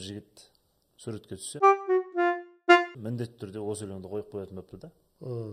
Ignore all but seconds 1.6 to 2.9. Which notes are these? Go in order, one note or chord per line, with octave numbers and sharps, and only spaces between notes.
G4
F#4
F4
F4